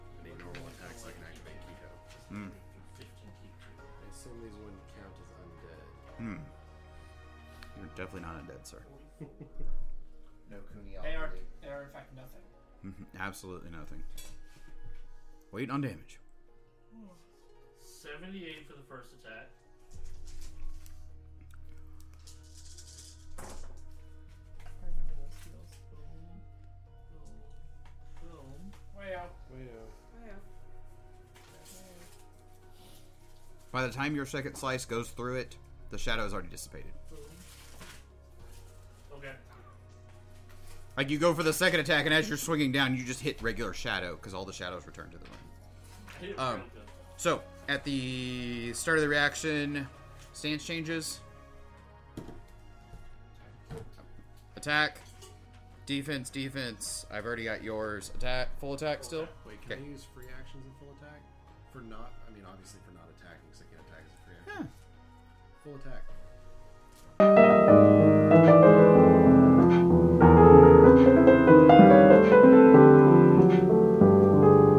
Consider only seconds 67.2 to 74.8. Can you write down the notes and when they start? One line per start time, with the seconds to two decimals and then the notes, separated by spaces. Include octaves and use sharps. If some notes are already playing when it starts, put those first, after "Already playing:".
Already playing: G3 D#5
67.37 A#3 E5
67.44 D#5
67.51 E5
67.68 G#2 D5
68.00 D#3
68.31 E3 E5
68.48 D5
68.63 G#3 C5
68.79 B4
68.95 F2
69.26 C3
69.58 F3
69.90 E2
70.21 E2 A#4
70.37 G#4
70.43 A4
70.52 C#3
70.63 A#4
70.84 C4 B4
71.06 C5
71.16 E4
71.27 C5
71.47 D#3 B4
71.69 F5
71.79 G3
71.90 C#5
72.10 A3 C5
72.32 B4
72.43 C4
72.53 A4
72.74 D3 G4
73.06 F3
73.37 F#3
73.69 A3
74.01 G2 G4
74.22 G4
74.33 D3
74.42 G#4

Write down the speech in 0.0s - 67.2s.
Any normal attacks like an activate keto. Hmm. 15 keep I assume these wouldn't count as undead. Hmm. You're definitely not undead, sir. No Kuni They are, they are in fact nothing. Mhm. Absolutely nothing. Wait on damage. 78 for the first attack. I remember those skills. Boom. Boom. Boom. Way out. Wait, no. Yeah. By the time your second slice goes through it, the shadow has already dissipated. Okay. Like you go for the second attack, and as you're swinging down, you just hit regular shadow because all the shadows return to the room. I hit it Um. So at the start of the reaction, stance changes. Attack, defense, defense. I've already got yours. Attack, full attack still. Wait, can Okay. I use free actions in full attack? For not, I mean, obviously for not attacking, because I can't attack as a free action. Yeah. Full attack.